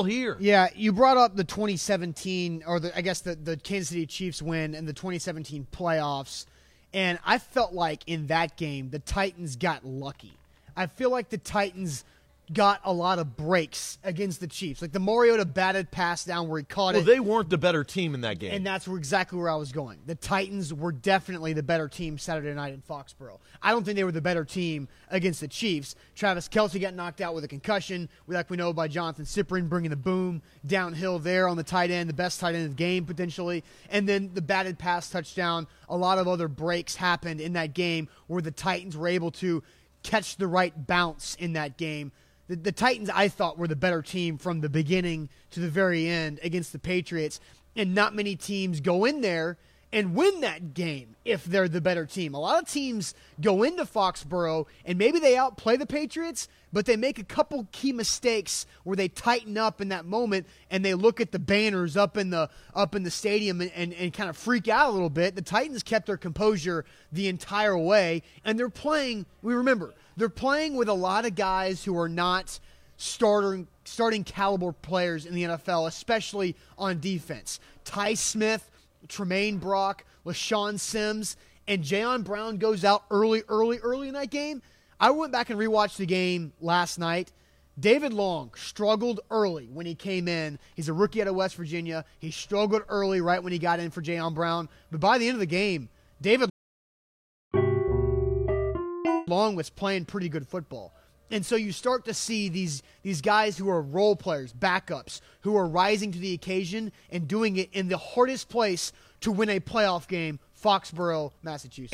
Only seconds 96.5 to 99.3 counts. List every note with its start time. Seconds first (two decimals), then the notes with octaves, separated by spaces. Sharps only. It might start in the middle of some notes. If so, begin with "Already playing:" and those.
97.54 G#2 C3 F#4 G4 E5
97.88 C#2 A#2
98.48 G4 D#5 E5
98.75 F4
99.05 E4 F#5 B5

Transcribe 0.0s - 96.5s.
here. Yeah, you brought up the 2017 or the I guess the the Kansas City Chiefs win and the 2017 playoffs, and I felt like in that game the Titans got lucky I feel like the Titans got a lot of breaks against the Chiefs. Like the Mariota batted pass down where he caught well, it. Well, they weren't the better team in that game. And that's where, exactly where I was going. The Titans were definitely the better team Saturday night in Foxborough. I don't think they were the better team against the Chiefs. Travis Kelce got knocked out with a concussion, like we know by Jonathan Cyprien bringing the boom downhill there on the tight end, the best tight end of the game potentially. And then the batted pass touchdown. A lot of other breaks happened in that game where the Titans were able to– catch the right bounce in that game. The, the, Titans, I thought, were the better team from the beginning to the very end against the Patriots. And not many teams go in there and win that game if they're the better team. A lot of teams go into Foxborough and maybe they outplay the Patriots, but they make a couple key mistakes where they tighten up in that moment and they look at the banners up in the up in the stadium and, and, and kind of freak out a little bit. The Titans kept their composure the entire way, and they're playing. We remember they're playing with a lot of guys who are not starting starting caliber players in the NFL, especially on defense. Tye Smith Tramaine Brock, LeShaun Sims, and Jayon Brown goes out early, early, early in that game. I went back and rewatched the game last night. David Long struggled early when he came in. He's a rookie out of West Virginia. He struggled early right when he got in for Jayon Brown. But by the end of the game, David